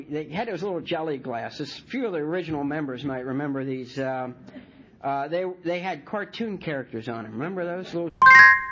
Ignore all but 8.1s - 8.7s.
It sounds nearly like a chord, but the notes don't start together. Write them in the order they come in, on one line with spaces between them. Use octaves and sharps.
C6 G6 C7 A#6 G#6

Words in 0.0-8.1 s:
they had those little jelly glasses. A few of the original members might remember these. Uh, uh, they they had cartoon characters on them. Remember those little